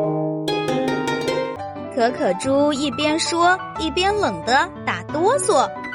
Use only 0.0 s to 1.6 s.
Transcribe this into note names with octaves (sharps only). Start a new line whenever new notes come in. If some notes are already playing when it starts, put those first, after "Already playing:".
Already playing: D#3 G#3
G#4 G#5
C4 C5
A#4 A#5
A#4 A#5
A#5
C5 C6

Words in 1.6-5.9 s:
可可猪一边说一边冷得打哆嗦。